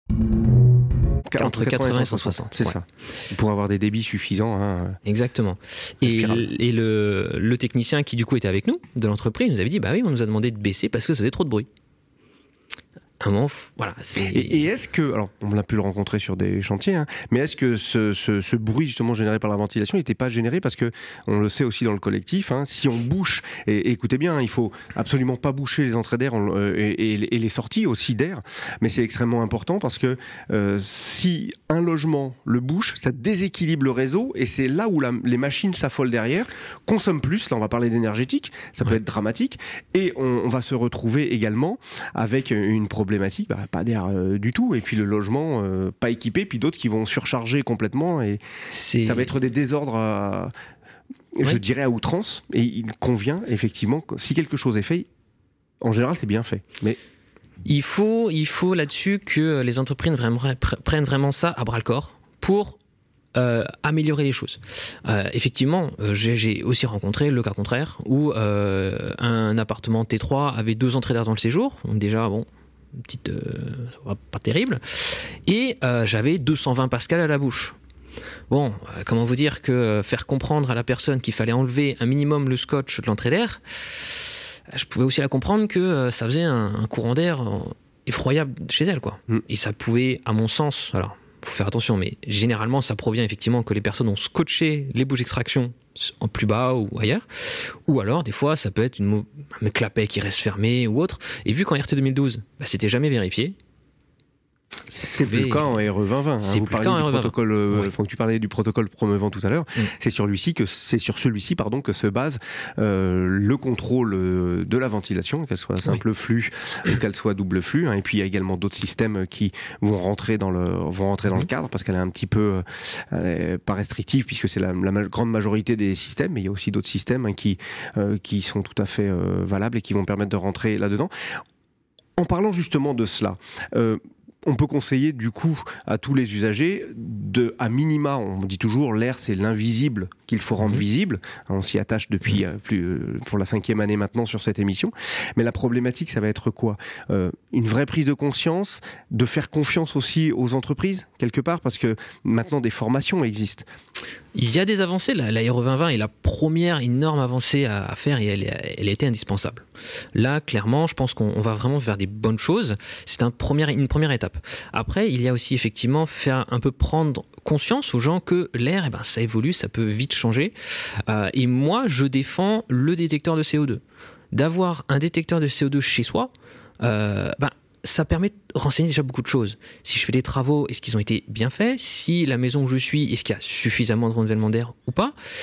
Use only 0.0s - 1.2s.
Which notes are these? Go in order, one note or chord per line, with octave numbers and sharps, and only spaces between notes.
A2
A2
A2
B2
C3
C#3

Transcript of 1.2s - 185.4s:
Entre 80 et 160. C'est ça. Pour avoir des débits suffisants. Hein, Exactement. Et, et le, le, technicien qui du coup était avec nous, de l'entreprise, nous avait dit, bah oui, on nous a demandé de baisser parce que ça faisait trop de bruit voilà. Et, est-ce que, alors on a pu le rencontrer sur des chantiers, hein, mais est-ce que ce, bruit justement généré par la ventilation n'était pas généré parce que on le sait aussi dans le collectif, hein, si on bouche, et, écoutez bien, il faut absolument pas boucher les entrées d'air euh, et, les sorties aussi d'air, mais c'est extrêmement important parce que euh, si un logement le bouche, ça déséquilibre le réseau et c'est là où les machines s'affolent derrière, consomment plus. Là, on va parler d'énergétique, ça peut être dramatique, et on, on va se retrouver également avec une problématique problématique, bah, pas d'air euh, du tout. Et puis le logement euh, pas équipé, puis d'autres qui vont surcharger complètement. Et ça va être des désordres, je dirais, à outrance. Et il convient effectivement, si quelque chose est fait, en général, c'est bien fait. Mais il faut, il faut là-dessus que les entreprises prennent vraiment ça à bras le corps pour euh, améliorer les choses. effectivement, j'ai aussi rencontré le cas contraire où un appartement T3 avait deux entrées d'air dans le séjour. Donc déjà, bon, petite, euh, pas terrible. Et euh, j'avais 220 pascal à la bouche. Bon, euh, comment vous dire que faire comprendre à la personne qu'il fallait enlever un minimum le scotch de l'entrée d'air, je pouvais aussi la comprendre que ça faisait un, courant d'air effroyable chez elle, quoi. Mm. Et ça pouvait, à mon sens, alors faut faire attention, mais généralement ça provient effectivement que les personnes ont scotché les bouches d'extraction en plus bas ou ailleurs, ou alors des fois ça peut être une, un clapet qui reste fermé ou autre. Et vu qu'en RT 2012, bah, c'était jamais vérifié, c'est plus le cas en RE 2020. Hein. Vous parlez du protocole, euh, faut que tu parlais du protocole promeuvant tout à l'heure. Mm. C'est sur lui-ci que c'est sur celui-ci pardon que se base euh, le contrôle euh, de la ventilation, qu'elle soit simple flux ou qu'elle soit double flux. Hein. Et puis il y a également d'autres systèmes qui vont rentrer dans le vont rentrer dans le mm. cadre parce qu'elle est un petit peu pas restrictive puisque c'est la, grande majorité des systèmes, mais il y a aussi d'autres systèmes hein, qui qui sont tout à fait valables et qui vont permettre de rentrer là-dedans. En parlant justement de cela, on peut conseiller du coup à tous les usagers de, à minima, on dit toujours l'air c'est l'invisible qu'il faut rendre mmh. visible. On s'y attache depuis mmh. plus pour la cinquième année maintenant sur cette émission. Mais la problématique, ça va être quoi? Une vraie prise de conscience, de faire confiance aussi aux entreprises quelque part, parce que maintenant des formations existent. Il y a des avancées. La, 2020 est la première énorme avancée à, faire et elle, elle a été indispensable. Là, clairement, je pense qu'on va vraiment faire des bonnes choses. C'est un premier, une première étape. Après, il y a aussi effectivement faire un peu prendre conscience aux gens que l'air, eh ben, ça évolue, ça peut vite changer. Euh, et moi, je défends le détecteur de CO2. D'avoir un détecteur de CO2 chez soi, euh, ben, ça permet de renseigner déjà beaucoup de choses. Si je fais des travaux, est-ce qu'ils ont été bien faits? Si la maison où je suis, est-ce qu'il y a suffisamment de renouvellement d'air ou pas?